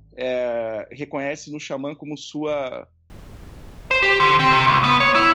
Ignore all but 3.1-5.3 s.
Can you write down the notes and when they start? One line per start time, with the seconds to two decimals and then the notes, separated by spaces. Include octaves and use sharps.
3.91 C5
4.03 G4
4.20 D3
4.39 C4
4.53 C3
4.67 C#2
4.84 B3
5.00 C#5
5.15 E4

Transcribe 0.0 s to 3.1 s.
é, reconhece no xamã como sua